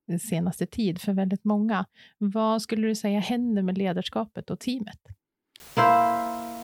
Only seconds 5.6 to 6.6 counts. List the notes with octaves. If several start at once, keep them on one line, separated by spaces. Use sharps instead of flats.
A#3 E4 C5 E5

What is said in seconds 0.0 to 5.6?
senaste tid för väldigt många. Vad skulle du säga händer med ledarskapet och teamet?